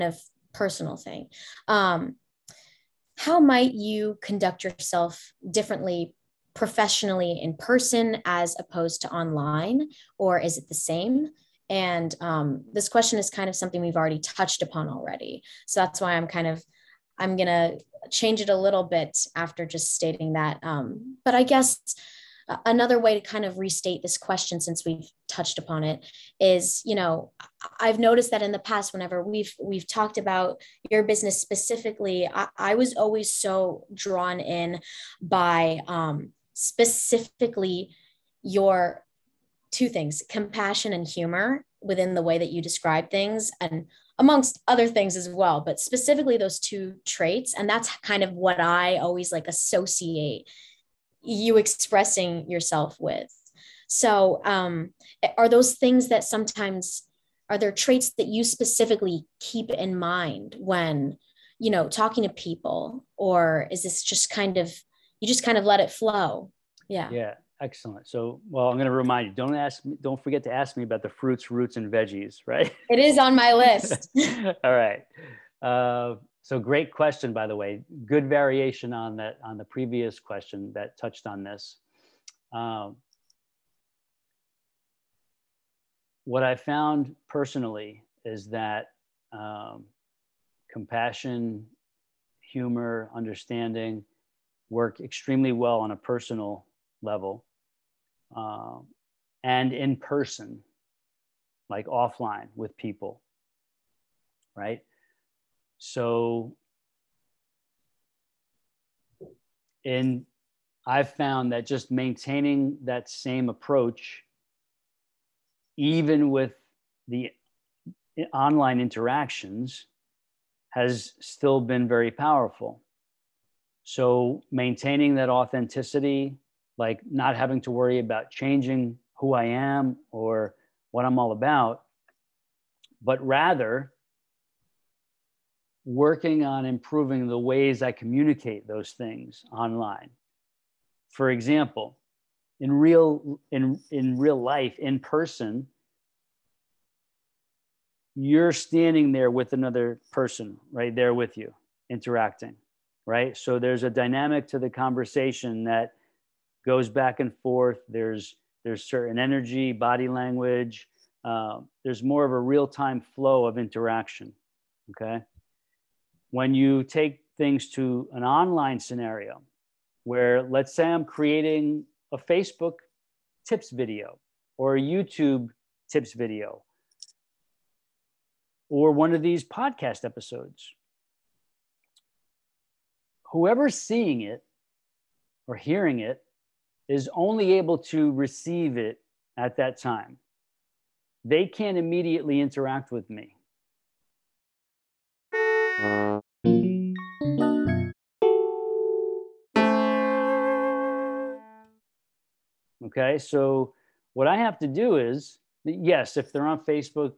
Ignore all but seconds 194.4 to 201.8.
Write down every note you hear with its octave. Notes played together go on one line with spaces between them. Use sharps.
F#4 A4
G#2
A#2 F3 F#3 A#3 C#4 F4
F#3
C#6 A#6
C#3 D4
A#3 D4 F#4 D#5 A5 F#6
F#2 B2 F4 E5 G#6 C#7
F#4 G4 A4
A3 C#4 C5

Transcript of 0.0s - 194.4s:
of personal thing. Um how might you conduct yourself differently professionally in person as opposed to online or is it the same? And um, this question is kind of something we've already touched upon already. So that's why i'm kind of i'm to change it a little bit after just stating that. Um, but i guess another way to kind of restate this question since we've touched upon it is you know i've noticed that in the past whenever we've we've talked about your business specifically i, I was always so drawn in by um, specifically your two things compassion and humor within the way that you describe things and amongst other things as well but specifically those two traits. And that's kind of what i always like associate you expressing yourself with. So, um, are those things that sometimes are there traits that you specifically keep in mind when you know talking to people, or is this just kind of you just kind of let it flow? Yeah. Yeah. Excellent. So, well, I'm going to remind you. Don't ask. Me, don't forget to ask me about the fruits, roots, and veggies. Right. It is on my list. All right. Uh, so great question, by the way. Good variation on that on the previous question that touched on this. Um, what I found personally is that um, compassion, humor, understanding work extremely well on a personal level um, and in person, like offline with people, right? So, and I've found that just maintaining that same approach, even with the online interactions, has still been very powerful. So, maintaining that authenticity, like not having to worry about changing who I am or what I'm all about, but rather working on improving the ways I communicate those things online. For example, in real in in real life in person you're standing there with another person right there with you interacting right? So there's a dynamic to the conversation that goes back and forth. There's there's certain energy body language uh, there's more of a real-time flow of interaction okay when you take things to an online scenario where let's say i'm creating a facebook tips video or a youtube tips video or one of these podcast episodes. Whoever's seeing it or hearing it is only able to receive it at that time. They can't immediately interact with me.